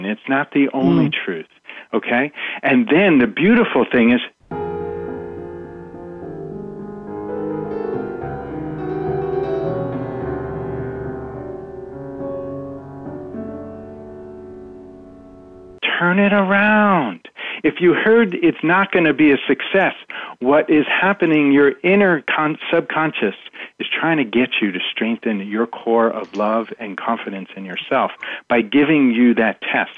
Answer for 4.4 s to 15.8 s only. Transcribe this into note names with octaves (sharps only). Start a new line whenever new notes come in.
F2 G#4 A#4
F3
F2
F3
F3
F3
G#1 G4 A4
G#3
G#3
G#2 G#4 A#4
A4 B4
D#3
G#4 A#4
G#1
G4 A4
F#4
C3 F4 G4
C#2
D#3
D#3 F#4
G4
F#4
C#2 G4
F#4
F#3 G4
E4 F#4
E1 C#4
C3
D2
E1
C3
C3
F#3 D4
F#3
C#3
F#2 C#4
C#3
C#3
F#2 D4
A3
D4